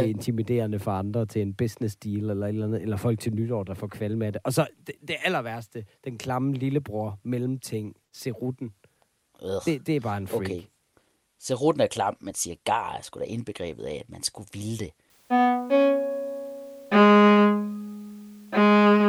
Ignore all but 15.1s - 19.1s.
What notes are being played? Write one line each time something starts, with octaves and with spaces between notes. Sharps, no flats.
B3
C#4
G#3
G#3